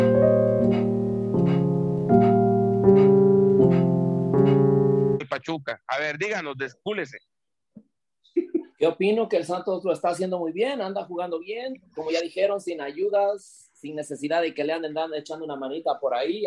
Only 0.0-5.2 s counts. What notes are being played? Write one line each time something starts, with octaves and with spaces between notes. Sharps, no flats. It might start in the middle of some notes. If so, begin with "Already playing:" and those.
Already playing: A#2 G3 C5
C#5
D#5
A#2 G3
C#3 F3
A#2 G3 F5
C#3 G3
C3 F3
C#3 G3